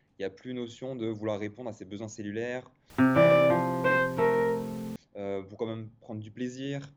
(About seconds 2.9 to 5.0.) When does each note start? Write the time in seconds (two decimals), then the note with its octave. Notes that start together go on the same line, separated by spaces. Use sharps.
2.98 C3
3.15 E3 D5
3.50 F3
3.85 C5
4.18 A3 A#4